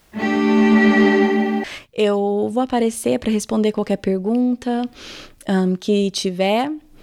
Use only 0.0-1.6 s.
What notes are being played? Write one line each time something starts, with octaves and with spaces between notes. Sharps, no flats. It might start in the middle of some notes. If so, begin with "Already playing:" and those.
A3 D4 G4